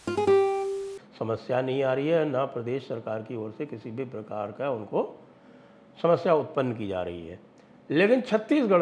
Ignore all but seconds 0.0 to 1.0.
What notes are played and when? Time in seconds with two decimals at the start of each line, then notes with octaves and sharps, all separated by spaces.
0.07 F4
0.17 G#4
0.27 G4